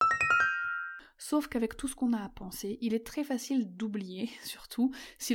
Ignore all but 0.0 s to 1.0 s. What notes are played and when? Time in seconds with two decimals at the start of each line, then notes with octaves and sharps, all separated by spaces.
0.01 E6
0.11 A#6
0.21 D#7
0.30 F6
0.40 G6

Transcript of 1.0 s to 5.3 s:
sauf qu'avec tout ce qu'on a à penser, il est très facile d'oublier, surtout si